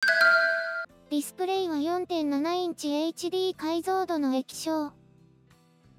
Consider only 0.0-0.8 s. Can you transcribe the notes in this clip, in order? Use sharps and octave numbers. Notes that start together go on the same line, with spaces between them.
G6
E5 F#6 G#6
F6 G6
E5